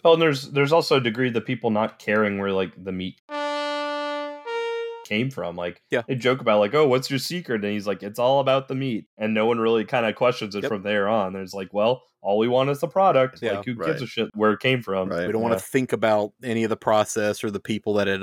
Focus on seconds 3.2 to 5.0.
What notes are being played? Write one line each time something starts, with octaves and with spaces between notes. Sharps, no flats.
D4
A#4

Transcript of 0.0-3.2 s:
Oh, and there's there's also a degree that people not caring where like the meat